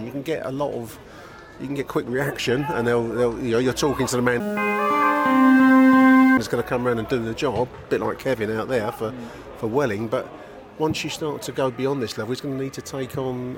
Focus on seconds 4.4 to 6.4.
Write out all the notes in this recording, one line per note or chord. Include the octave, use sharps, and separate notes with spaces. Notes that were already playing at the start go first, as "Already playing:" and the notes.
Already playing: G#3
G#4 C5
D5
D4
C5
C4
C4
C4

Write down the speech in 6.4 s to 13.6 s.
that's going to come around and do the job, a bit like Kevin out there for, for Welling. But once you start to go beyond this level, he's going to need to take on